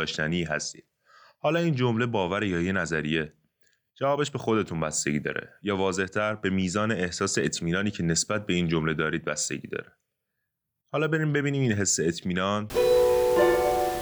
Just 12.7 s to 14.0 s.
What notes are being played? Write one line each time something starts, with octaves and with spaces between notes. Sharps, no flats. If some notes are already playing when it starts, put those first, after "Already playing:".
F#4 A4 B4
F4 D5 F#5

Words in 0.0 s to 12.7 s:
داشتنی هستید. حالا این جمله باور یا یه نظریه؟ جوابش به خودتون بستگی داره. یا واضحتر به میزان احساس اطمینانی که نسبت به این جمله دارید بستگی داره. حالا بریم ببینیم این حس اطمینان